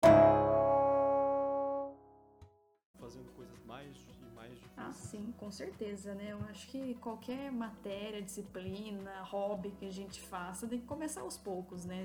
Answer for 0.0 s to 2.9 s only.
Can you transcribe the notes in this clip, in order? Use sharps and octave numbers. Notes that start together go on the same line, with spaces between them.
C#2 G#2 C#4 D#4 E4 G#4 E5 B5